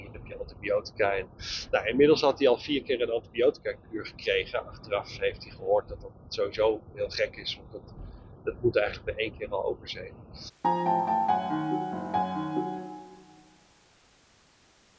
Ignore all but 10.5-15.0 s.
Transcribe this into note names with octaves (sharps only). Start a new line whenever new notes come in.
F3 G#5 A#5
A1 G5 A5
A1 G5 A5
F#2 F#5 G#5
D#3
F#3
F#1
F#2 F#5 G#5
D#3
F#3